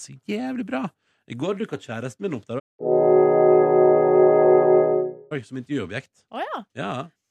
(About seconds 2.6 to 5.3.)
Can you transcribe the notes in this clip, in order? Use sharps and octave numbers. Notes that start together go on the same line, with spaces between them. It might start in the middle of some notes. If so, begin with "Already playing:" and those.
B2 D#3 F#3 G#4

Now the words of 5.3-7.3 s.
òg, som intervjuobjekt. Oh, ja. Ja.